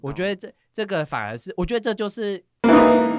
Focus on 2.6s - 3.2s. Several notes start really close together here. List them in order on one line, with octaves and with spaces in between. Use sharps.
A#3 E3 D#4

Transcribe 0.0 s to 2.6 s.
我觉得这这个反而是，我觉得这就是